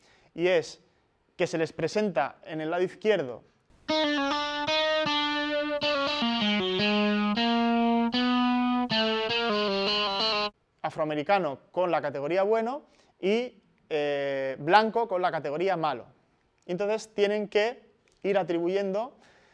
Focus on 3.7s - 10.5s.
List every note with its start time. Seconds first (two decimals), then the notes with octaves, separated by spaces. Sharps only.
3.90 D#4
4.04 D4
4.18 C#4
4.31 D4
4.68 D#4
5.06 D4
5.83 D4
5.95 C#4
6.07 D4
6.22 A#3
6.41 G#3
6.60 F#3
6.79 G#3
7.37 A#3
8.14 B3
8.91 A3
9.30 A#3
9.49 G#3
9.68 G3
9.87 G#3
10.07 G3
10.19 A3
10.32 G#3